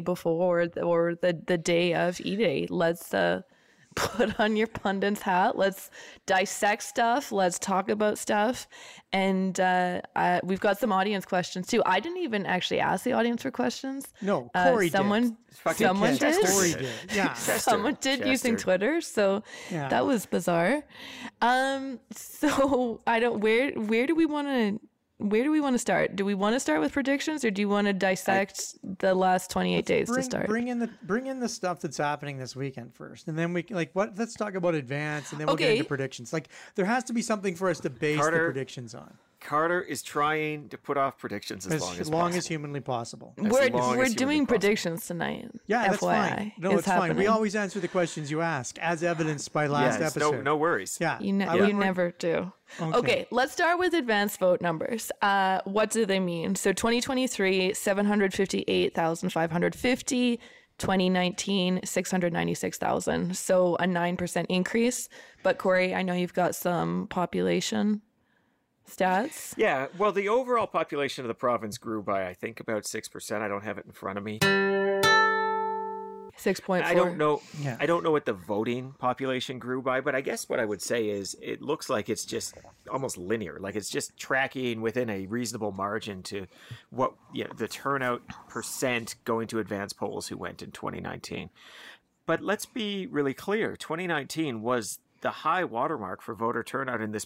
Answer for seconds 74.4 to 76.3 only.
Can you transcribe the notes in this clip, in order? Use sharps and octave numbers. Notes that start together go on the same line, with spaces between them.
G3
A4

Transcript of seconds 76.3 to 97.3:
6.4. I don't know. Yeah. I don't know what the voting population grew by, but I guess what I would say is it looks like it's just almost linear. Like it's just tracking within a reasonable margin to what you know, the turnout percent going to advance polls who went in 2019. But let's be really clear 2019 was the high watermark for voter turnout in this